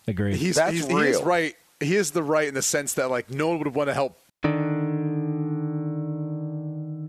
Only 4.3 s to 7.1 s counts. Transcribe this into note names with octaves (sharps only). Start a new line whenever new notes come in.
D3 D#3 D4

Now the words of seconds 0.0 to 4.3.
Agreed. He's, That's he's, he is real. right. He is the right in the sense that like no one would want to help